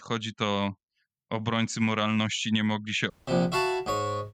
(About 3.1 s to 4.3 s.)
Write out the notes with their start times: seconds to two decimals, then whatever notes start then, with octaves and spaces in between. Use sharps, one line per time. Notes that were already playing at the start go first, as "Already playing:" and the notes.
3.28 A#1 C3
3.52 E4 F#4 F5 A5
3.86 G#2 C#5